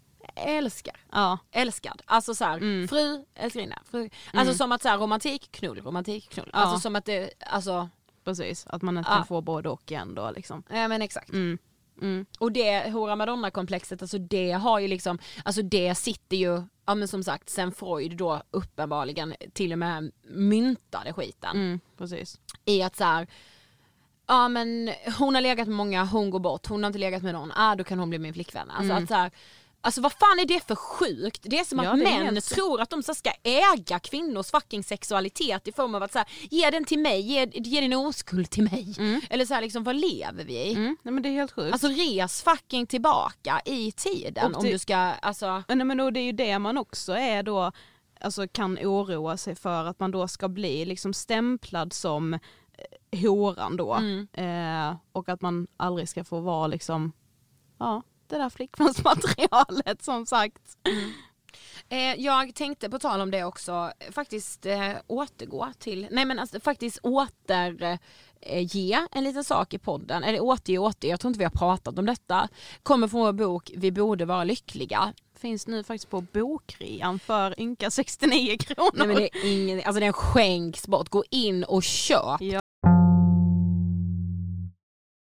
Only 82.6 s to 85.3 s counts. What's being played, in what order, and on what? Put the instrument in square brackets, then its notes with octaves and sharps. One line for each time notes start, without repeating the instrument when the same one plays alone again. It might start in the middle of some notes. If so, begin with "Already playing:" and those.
[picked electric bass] F#2 F3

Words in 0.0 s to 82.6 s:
älskar, Ja, älskad. Alltså så här, Mm. fru, älskarinna, fru. Alltså som att så här, romantik, knull, romantik, knull. Ja. Alltså som att det, alltså, precis. Att man inte Ja. kan få både och igen då liksom. ja men exakt. Mm. Mm. Och det Hora Madonna komplexet, alltså det har ju liksom, alltså det sitter ju, ja men som sagt sen Freud då uppenbarligen till och med myntade skiten. Mm, precis. I att så här, ja men hon har legat med många, hon går bort, hon har inte legat med någon, ah då kan hon bli min flickvän. Alltså Mm. att så här, Alltså vad fan är det för sjukt? Det är som Ja, att det män helt- tror att de så ska äga kvinnors fucking sexualitet i form av att så här, ge den till mig, ge, ge din oskuld till mig. Eller så här, liksom vad lever vi i? Mm. Nej men det är helt sjukt. Alltså res fucking tillbaka i tiden Och om det- du ska, alltså nej, men det är ju det man också är då, alltså kan oroa sig för att man då ska bli liksom stämplad som eh, horan då. Mm. Eh, och att man aldrig ska få vara liksom, ja det där flickvänsmaterialet som sagt. Mm. Eh, jag tänkte på tal om det också faktiskt eh, återgå till, nej men alltså faktiskt återge eh, ge en liten sak i podden, eller återge återge, jag tror inte vi har pratat om detta. Kommer från vår bok Vi borde vara lyckliga. Finns nu faktiskt på bokrean för ynka 69 kronor. Nej men det är ingen, alltså den skänks bort, gå in och köp Ja.